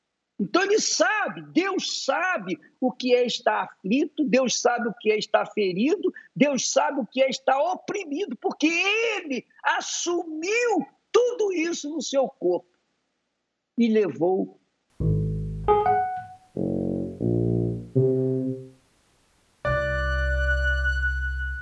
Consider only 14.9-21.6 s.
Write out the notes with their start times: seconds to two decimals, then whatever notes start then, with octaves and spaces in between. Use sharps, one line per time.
15.00 G#1
15.68 G#4
15.86 F#5
16.55 F#1
17.20 A#1
17.96 C3
19.65 C2 D5 F#6